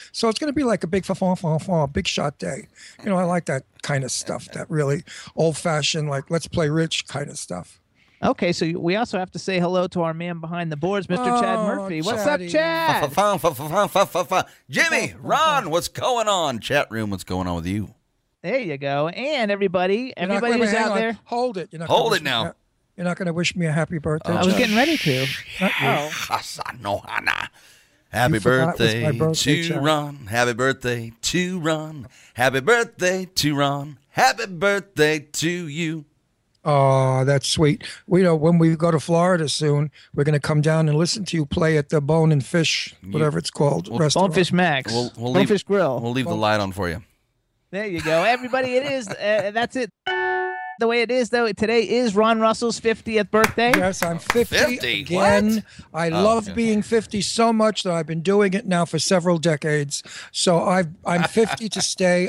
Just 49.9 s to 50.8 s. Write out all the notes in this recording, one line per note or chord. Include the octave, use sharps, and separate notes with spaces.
F#4 F#5 A5